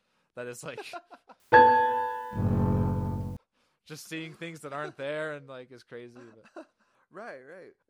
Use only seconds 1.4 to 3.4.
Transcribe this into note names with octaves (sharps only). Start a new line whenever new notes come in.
B4 A5 G#6
F#1 A2